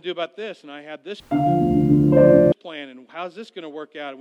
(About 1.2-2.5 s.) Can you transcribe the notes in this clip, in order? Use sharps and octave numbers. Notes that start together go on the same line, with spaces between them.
D3 F5
F3
D2
D3
D3
F3
C5
F3 D5
D3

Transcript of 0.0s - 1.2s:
do about this? And I had this